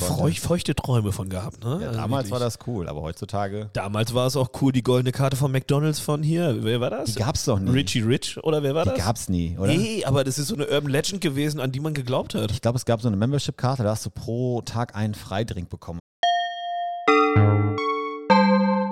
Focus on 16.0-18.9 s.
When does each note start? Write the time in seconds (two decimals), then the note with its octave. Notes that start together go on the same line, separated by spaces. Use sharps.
16.23 F5
17.08 D4 A4 D#6
17.36 G#2
17.78 C#6
18.30 G3 C5 A5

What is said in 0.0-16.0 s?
Boah, konntest. feucht, feuchte Träume von gehabt, ne? Ja, Also damals wirklich. war das cool, aber heutzutage, Damals war es auch cool, die goldene Karte von McDonalds von hier. Wer war das? die gab's doch nie. Richie Rich oder wer war die das? gab's nie, oder? Nee, aber das ist so eine Urban Legend gewesen, an die man geglaubt hat. Ich glaube, es gab so eine Membership-Karte, da hast du pro Tag einen Freidrink bekommen.